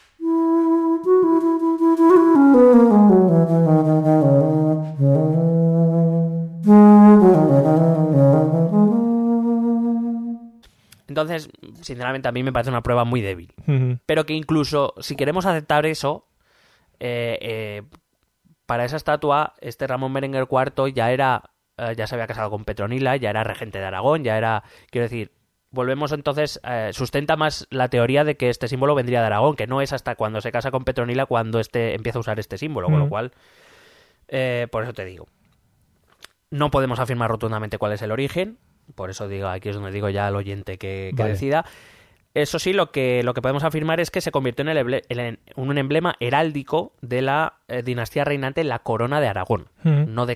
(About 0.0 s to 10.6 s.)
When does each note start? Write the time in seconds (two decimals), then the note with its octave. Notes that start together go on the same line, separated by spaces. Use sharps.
0.21 E4
1.05 F#4
1.24 E4
1.42 E4
1.61 E4
1.79 E4
1.98 E4
2.10 F#4
2.17 E4
2.36 C#4
2.54 B3
2.73 A#3
2.91 G#3
3.09 F#3
3.29 E3
3.47 E3
3.66 D#3
3.85 D#3
4.03 D#3
4.22 C#3
4.41 D#3
4.97 C#3
5.15 D#3
5.34 E3
6.65 G#3
7.20 F#3
7.35 D#3
7.49 C#3
7.63 D#3
7.77 E3
7.95 D#3
8.13 C#3
8.33 D#3
8.51 E3
8.70 G#3
8.89 A#3